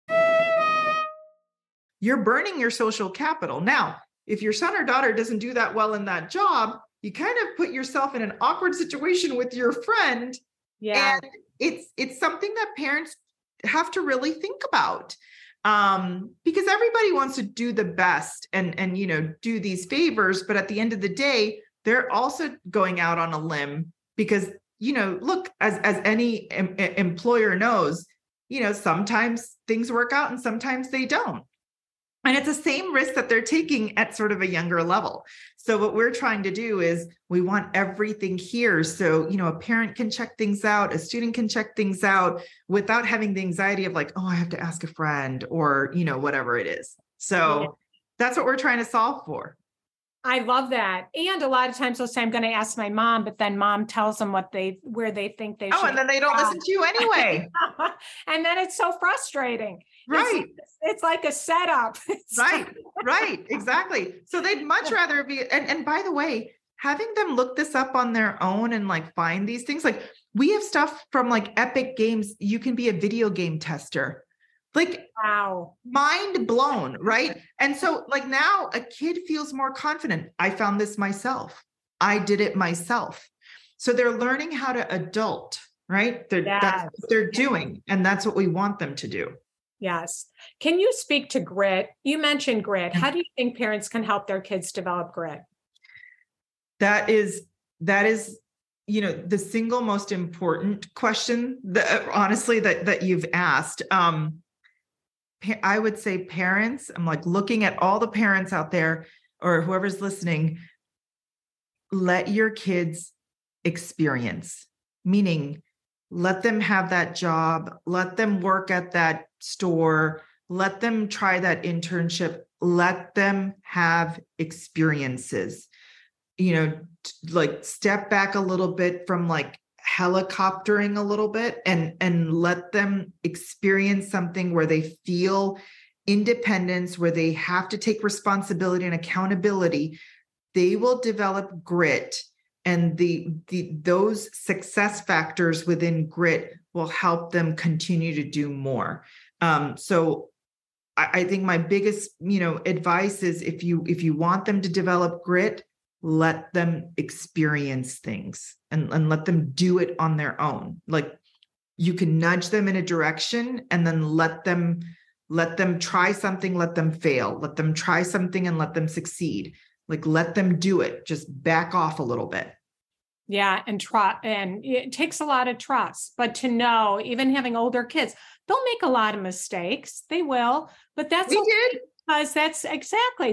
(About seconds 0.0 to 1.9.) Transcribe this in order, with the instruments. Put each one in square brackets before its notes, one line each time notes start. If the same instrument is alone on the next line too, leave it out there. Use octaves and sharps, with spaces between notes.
[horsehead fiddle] E5
D#5